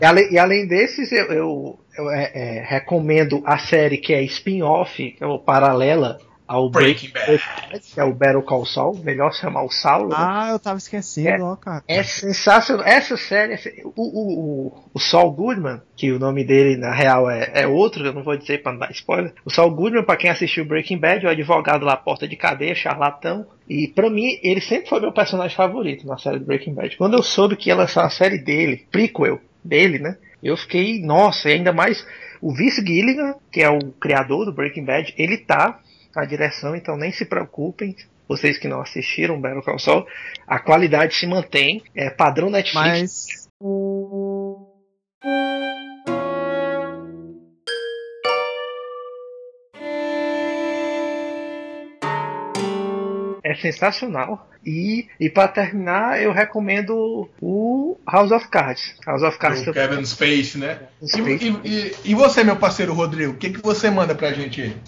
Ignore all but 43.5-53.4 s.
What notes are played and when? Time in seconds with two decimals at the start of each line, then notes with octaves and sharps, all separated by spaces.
43.63 G3
44.11 G3
45.25 C#4 G5
46.07 E2 C#4 F4
47.67 A#4 G6 G#6
48.25 B4 D5 F#5 A#5
49.79 D4 E4
52.02 D3 F#3 G#3
52.55 G3 A3